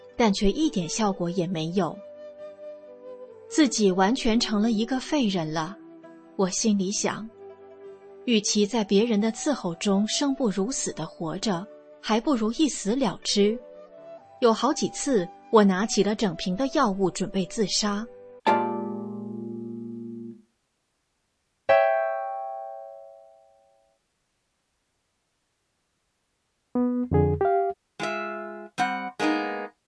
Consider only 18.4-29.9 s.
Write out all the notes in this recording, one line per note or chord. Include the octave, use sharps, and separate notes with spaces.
A#2 G#3 F4 G4 D5 A5
C#5 E5 G5
B3
F2 D3 G#4
G4 F5
G#3 F4 E5
G3 C4 F#5
G#3 A#3 B3 D4 D#4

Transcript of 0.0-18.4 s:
但却一点效果也没有。自己完全成了一个废人了，我心里想，与其在别人的伺候中生不如死的活着，还不如一死了之。有好几次，我拿起了整瓶的药物准备自杀，